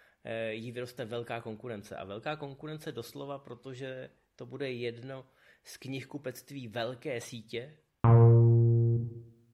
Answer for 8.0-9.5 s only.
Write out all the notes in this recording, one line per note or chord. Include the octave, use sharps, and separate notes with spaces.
A#2